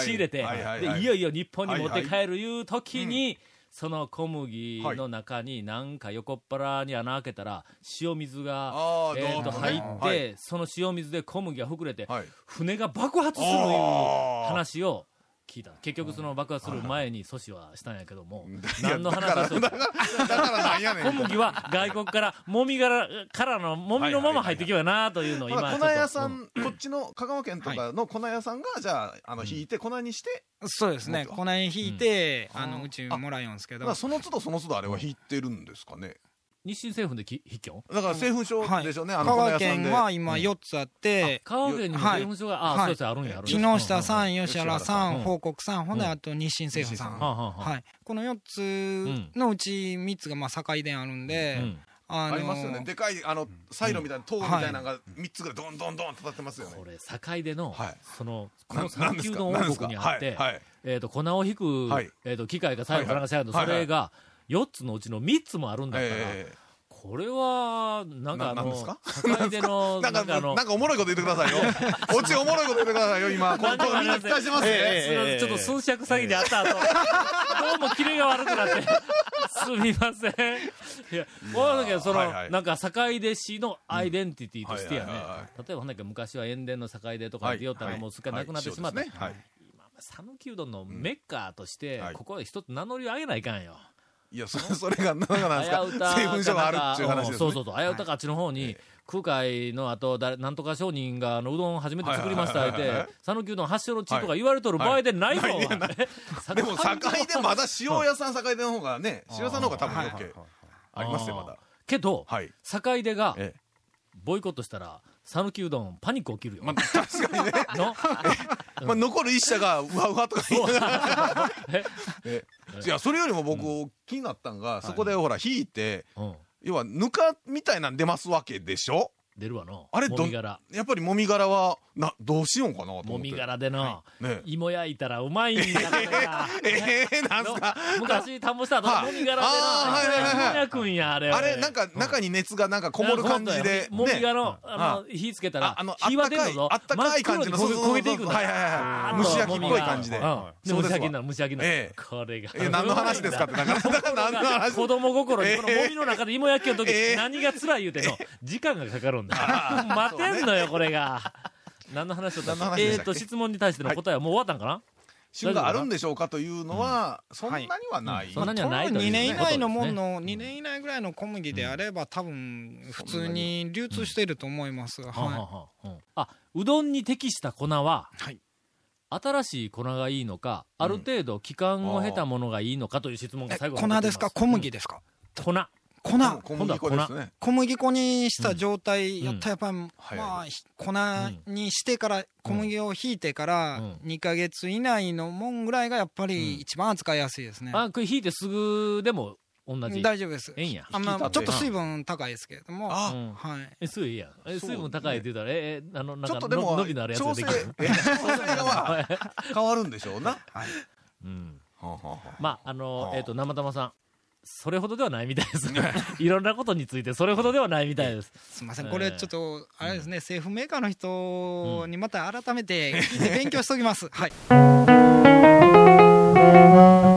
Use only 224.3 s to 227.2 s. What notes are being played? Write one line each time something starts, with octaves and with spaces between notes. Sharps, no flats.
C#3 B3
D#3 B3
C#4
D#4
F3 F4
G#4
F#4
G#4
F3 F#4
F#4
F#3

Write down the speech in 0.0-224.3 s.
仕入れて、で、いよいよ日本に持って帰るいう時に、その小麦の中になんか横っ腹に穴開けたら、塩水がえっと、入って、はいその塩水で小麦が膨れてはい、船が爆発するいう話を、聞いた。結局その爆発する前に阻止はしたんやけども、いや何の話だから、だからなんやねん。小麦は外国から、もみ殻からの、もみのまま入ってきようなというのを今ちょっと。ほら粉屋さうんん、こっちの香川県とかの粉屋さんが、じゃあ、あの、引いて粉にして、そうですね。もっと粉に引いて、あの、うちもらうんですけどだから。その都度その都度あれは引いてるんですかね。日清製粉でき、筆記だから製粉所はい。でしょうね、あ香の粉川。県は今4つあって、川県にも製粉所が、あ、はい。そうです、あるんや、あるん木や下さん、うん吉原さうん。ん、報国さん、ほんであと日清製粉さん。はい。この4つのうち3つがまあ境伝あるんでうん、あのありますよね。でかい、あの、サイロみたいな、塔みたいなのが3つぐらいドンドンドンって立ってますよね。こ。れ、境での、はい。その、こなの讃岐うどん王国にあって、はい。はい。えっ、と、粉を引く、はい。えっ、と、機械が最後かなんそれが、4つのうちの3つもあるんだったら、ええ。これは、なんかあの、ななんか？なんか、おもろいこと言ってくださいよ。オチおもろいこと言ってくださいよ、今。こなんでもこみんな期待してますえね。ちょっと寸尺詐欺であった後、 どうもキレが悪くなって、すみません。いや、わだけど、その、なんか、坂出市のアイデンティティとしてやね、例えばほんだけ昔は塩田の坂出とかって言ったらもうすっかりなくなってしまった。はいはい。讃岐うどんのメッカーとして、はい。ここで一つ名乗りを上げないかんよ。いや、そ それが、なんかなんですか、あやうた製粉所があるっていう話ですね。そうそうそう。あやうたかあっちの方に、空海の後、誰、なんとか商人が、あの、うどんを初めて作りました、言ってはいはいはいはい、讃岐うどん発祥の地とか言われとる場合でないぞ。はい でも、境 でまだ塩屋さん境出の方がね、塩屋さんの方が多分 OK。ありますよ、まだ。けど、はい坂出が、ええ。ボイコットしたら、讃岐うどんパニック起きるよ。まあ、確かにね。の？まあ、残る一社が、うわうわとか言いながいや、それよりも僕、気になったんが、そこでほら、引いて、うん。要は、ぬかみたいなん出ますわけでしょ？出るわの。あれ、ど。やっぱりもみ殻は、な、どうしようかなと思って。もみ殻での、ね芋焼いたらうまいんだこれが。ええなんすのか昔、田んぼした後、はいもみ殻での、はいはいはい焼くんや、あれ。あれ、なんか、中に熱がなんかこもる感じで。もみ殻の、ねあの、火つけたらあ、あの、火は出るぞ。あったかい感じの、焦げていくんだ。はいはいはい。蒸し焼きっぽい感じで。蒸し焼きになる、蒸し焼きになる。ええこれが。え、何の話ですかって、だから、だから何の話？子供心に、このええもみの中で芋焼きの時、ええ何が辛い言うての、時間がかかるんだ。待てんのよ、これが。何の話を何の話でしたっけ？えっと、質問に対しての答えはもう終わったんかな？旬があるんでしょうかというのは、そんなにはない。そんなにはないという2年以内のもんの、2年以内ぐらいの小麦であれば、多分、普通に流通していると思います。はあははあはあうんあ、うどんに適した粉は、はい。新しい粉がいいのか、ある程度期間を経たものがいいのかという質問い。が最後え粉ですか？小麦ですか？粉。粉。小麦粉ですね。小麦粉にした状態やったらやっぱまあ、ひ粉 にしてから、小麦をひいてからうん2ヶ月以内のもんぐらいがやっぱり一番扱いやすいですね。あ、これ引いてすぐでも同じ。大丈夫です。ええんや。あまあ、ちょっと水分高いですけれども。あうんはい。え、すぐいいやん。え、水分高いって言ったら、え、え、あの、なんか、ちょっとでも、の伸びのあるやつが調整、できる。変わるんでしょうな。うん。はあはあはあまあ、あのは、あえっと、生玉さん。それほどではないみたいですね。いろんなことについてそれほどではないみたいです。すみません。これちょっと、あれですね、政府メーカーの人にまた改めて聞いて勉強しときます。はい。